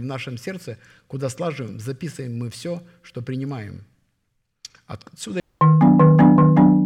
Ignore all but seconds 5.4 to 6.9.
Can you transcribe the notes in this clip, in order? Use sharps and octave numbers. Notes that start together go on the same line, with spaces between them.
D#3
F#3 B3 D4
D#3
F#3 B3 D4
D#3
F#3 B3 D4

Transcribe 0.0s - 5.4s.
нашем сердце, куда слаживаем, записываем мы все, что принимаем. Отсюда